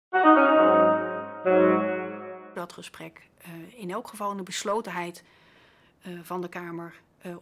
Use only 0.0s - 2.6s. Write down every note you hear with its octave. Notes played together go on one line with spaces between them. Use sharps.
F#4
D#4
C#4
D#4
G#2 F#3
G#2 F#3